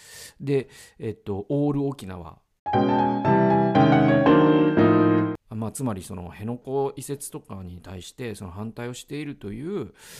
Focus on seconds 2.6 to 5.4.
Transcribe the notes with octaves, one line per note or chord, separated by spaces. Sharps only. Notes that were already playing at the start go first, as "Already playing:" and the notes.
G#5
B2 G#3 C#4 G5
A5
G#5
C3 E3 G3 A5
G#5
C3 D#3 G#3 C#4 G5
F#5
C#5
D#3 F#3 A#3 D4 C5
A2 F3 A#3 D#4